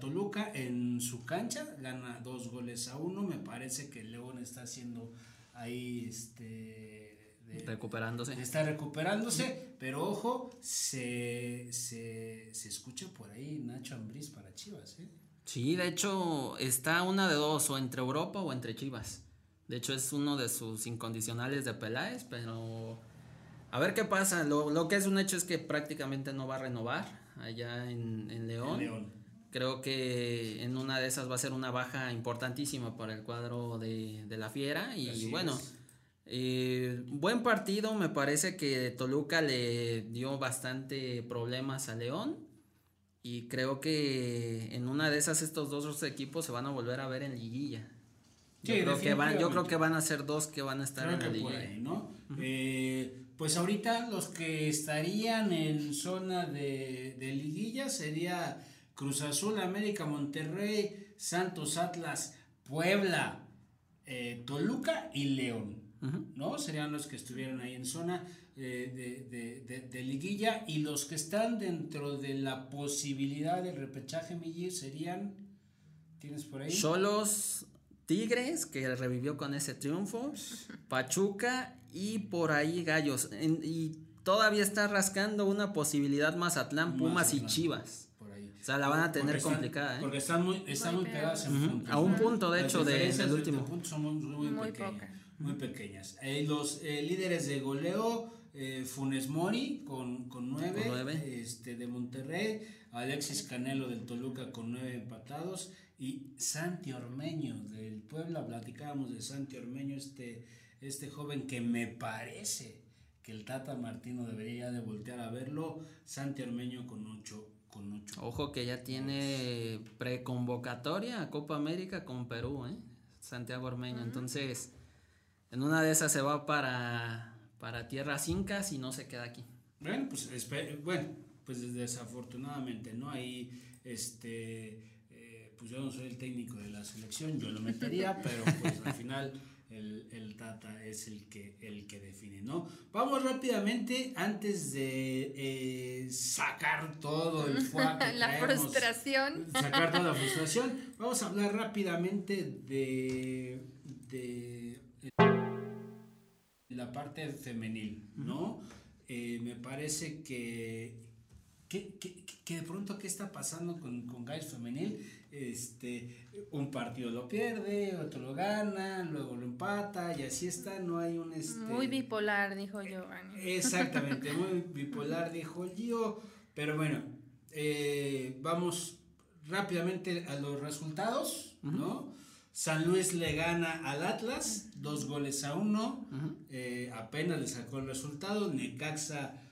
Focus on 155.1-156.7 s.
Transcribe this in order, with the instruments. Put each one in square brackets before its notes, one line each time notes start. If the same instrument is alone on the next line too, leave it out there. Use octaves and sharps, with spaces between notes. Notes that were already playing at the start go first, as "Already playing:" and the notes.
[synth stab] B2 F3 A3 G4 G#4